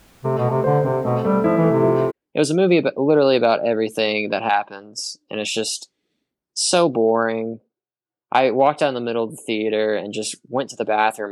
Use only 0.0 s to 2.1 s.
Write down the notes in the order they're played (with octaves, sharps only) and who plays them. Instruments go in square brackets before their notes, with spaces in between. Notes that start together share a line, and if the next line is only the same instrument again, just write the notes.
[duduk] C3 [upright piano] A3
[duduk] B2
[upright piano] A3
[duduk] C3
[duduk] D3 [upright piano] C5
[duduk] C3 [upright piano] C4
[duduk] B2 [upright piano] A3
[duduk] G3 [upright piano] A3
[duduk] F3 [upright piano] E4
[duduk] E3
[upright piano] A3
[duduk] C3
[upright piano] F3